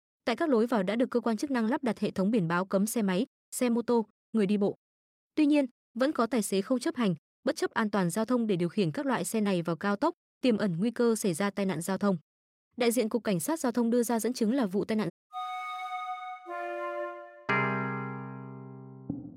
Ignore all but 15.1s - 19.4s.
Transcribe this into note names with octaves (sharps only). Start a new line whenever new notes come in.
F#5 D#6
F4 D5
C3 G3 G#4 A#4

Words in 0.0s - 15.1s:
Tại các lối vào đã được cơ quan chức năng lắp đặt hệ thống biển báo cấm xe máy, xe mô tô, người đi bộ. Tuy nhiên, vẫn có tài xế không chấp hành, bất chấp an toàn giao thông để điều khiển các loại xe này vào cao tốc, tiềm ẩn nguy cơ xảy ra tai nạn giao thông. Đại diện cục cảnh sát giao thông đưa ra dẫn chứng là vụ tai nạn